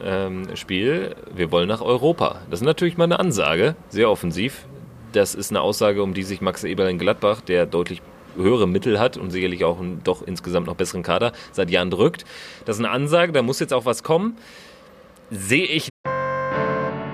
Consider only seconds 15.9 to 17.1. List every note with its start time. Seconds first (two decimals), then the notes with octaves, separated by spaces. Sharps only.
16.05 F#1 C5
16.51 F#2 D3 A3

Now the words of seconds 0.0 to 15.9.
ähm, Spiel, wir wollen nach Europa. Das ist natürlich mal eine Ansage, sehr offensiv. Das ist eine Aussage, um die sich Max Eberl in Gladbach, der deutlich höhere Mittel hat und sicherlich auch einen doch insgesamt noch besseren Kader seit Jahren drückt. Das ist eine Ansage, da muss jetzt auch was kommen. Sehe ich